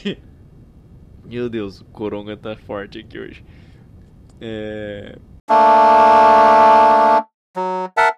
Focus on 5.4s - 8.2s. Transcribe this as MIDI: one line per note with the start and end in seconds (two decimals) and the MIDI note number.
5.49 7.18 57
5.49 7.18 58
5.49 7.18 62
7.56 7.86 54
7.97 8.09 70
7.97 8.09 76
7.97 8.09 78
7.97 8.09 81